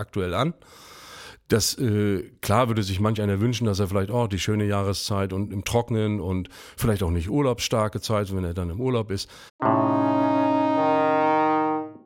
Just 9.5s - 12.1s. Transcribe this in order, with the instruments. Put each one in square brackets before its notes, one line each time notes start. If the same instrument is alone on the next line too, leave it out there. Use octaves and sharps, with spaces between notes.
[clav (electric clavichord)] A2 C3 [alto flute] C#4 [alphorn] D#4
[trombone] D#3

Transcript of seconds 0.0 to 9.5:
aktuell an. Das äh, klar würde sich manch einer wünschen, dass er vielleicht oh die schöne Jahreszeit und im Trocknen und vielleicht auch nicht urlaubsstarke Zeit, wenn er dann im Urlaub ist.